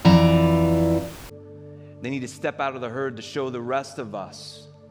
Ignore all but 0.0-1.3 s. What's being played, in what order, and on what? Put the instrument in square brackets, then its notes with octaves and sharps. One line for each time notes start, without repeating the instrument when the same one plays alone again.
[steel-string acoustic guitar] F2 E3 D5 A#5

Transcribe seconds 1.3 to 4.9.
they need to step out of the herd to show the rest of us